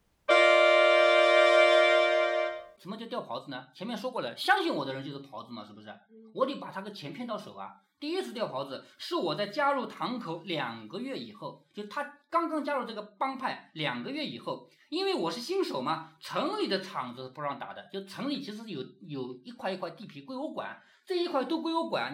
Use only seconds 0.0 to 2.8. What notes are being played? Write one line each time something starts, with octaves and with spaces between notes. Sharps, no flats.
F4 A#4 C5 D5 D#5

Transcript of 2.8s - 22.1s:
什么叫掉袍子呢？前面说过了，相信我的人就是袍子嘛，是不是？我得把他的钱骗到手啊。第一次掉袍子是我在加入堂口两个月以后，就他刚刚加入这个帮派两个月以后，因为我是新手嘛，城里的场子不让打的，就城里其实有有一块一块地皮归我管，这一块都归我管。